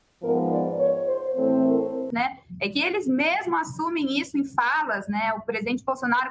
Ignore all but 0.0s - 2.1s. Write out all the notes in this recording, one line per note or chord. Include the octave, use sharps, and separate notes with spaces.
G#2 F3 G#3 B3 A#4
D5
C#5
C5
A2 E3 A3 C4
A#4